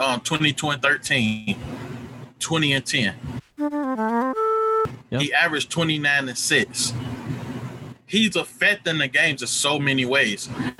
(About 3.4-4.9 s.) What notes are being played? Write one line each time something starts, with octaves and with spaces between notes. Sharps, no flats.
D4
D4
C4
A3
A#3
C4
A4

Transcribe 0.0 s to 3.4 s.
Um, 22 and 13, 20 and 10.